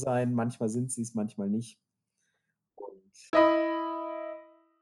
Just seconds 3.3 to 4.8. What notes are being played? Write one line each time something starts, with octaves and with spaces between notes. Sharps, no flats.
E4 D#5 B5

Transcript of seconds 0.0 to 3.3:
sein. Manchmal sind sie es, manchmal nicht. Und